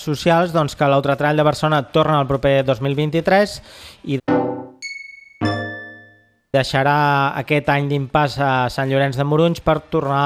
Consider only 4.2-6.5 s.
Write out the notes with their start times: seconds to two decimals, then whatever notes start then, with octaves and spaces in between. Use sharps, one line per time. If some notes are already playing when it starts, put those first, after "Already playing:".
4.28 G2 B2 E3 C4 D4
4.82 C#7
5.41 G#2 A#3 D5 A6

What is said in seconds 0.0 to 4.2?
socials doncs, que l'Ultratrall de Barcelona torna el proper 2023 i